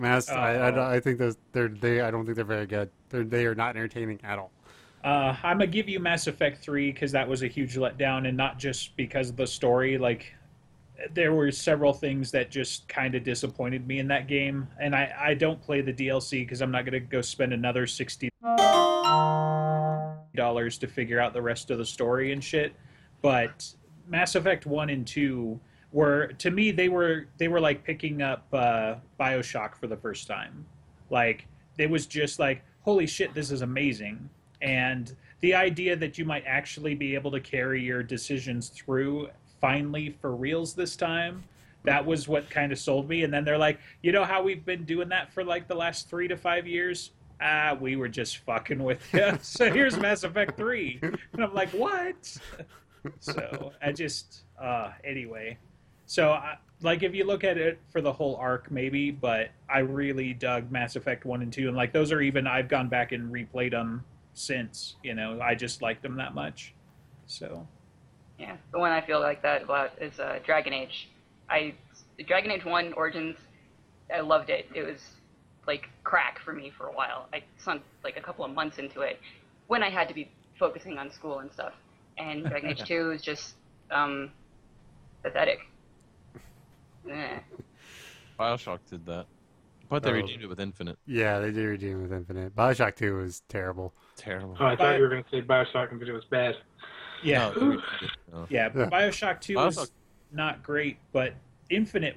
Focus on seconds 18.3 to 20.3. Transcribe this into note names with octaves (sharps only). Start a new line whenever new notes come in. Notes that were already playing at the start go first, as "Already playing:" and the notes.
A#3
D#4 G4 E5
F4
D#3 A#5 E6